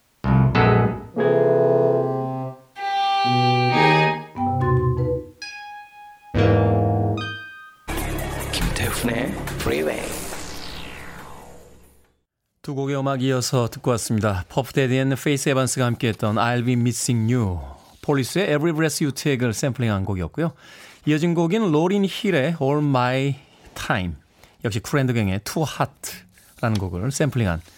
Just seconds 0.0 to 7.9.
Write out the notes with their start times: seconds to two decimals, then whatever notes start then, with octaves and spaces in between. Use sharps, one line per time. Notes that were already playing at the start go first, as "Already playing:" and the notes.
0.24 C2 F2
0.55 A#1 F#2 G#3 B3 A4
1.16 F2 C3 E3 A#3 G#4 G#6
2.80 G4
3.25 B2
3.72 D#2 D#4 G#4 G#5
4.35 G2 B3 G5
4.47 C3
4.60 D#2 B2 F#4 C6 A6
4.77 C6
4.97 F2 D#4 B4
5.42 G#5
6.34 E2 G#2 E3 A#3
7.17 D#6 G6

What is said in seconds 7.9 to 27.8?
김태훈의 Freeway. 두 곡의 음악 이어서 듣고 왔습니다. 퍼프데디 앤 페이스 에반스가 함께했던 I'll Be Missing You, 폴리스의 Every Breath You Take를 샘플링한 곡이었고요. 이어진 곡인 로린 힐의 All My Time, 역시 쿨 앤드 더 갱의 Too Hot라는 곡을 샘플링한